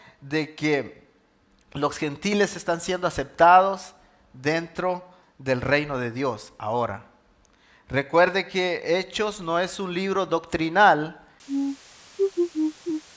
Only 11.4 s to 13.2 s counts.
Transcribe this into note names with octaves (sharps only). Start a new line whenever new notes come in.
C#4
G4
F4
D#4
F4
D#4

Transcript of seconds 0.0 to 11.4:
de que los gentiles están siendo aceptados dentro del reino de Dios ahora. Recuerde que Hechos no es un libro doctrinal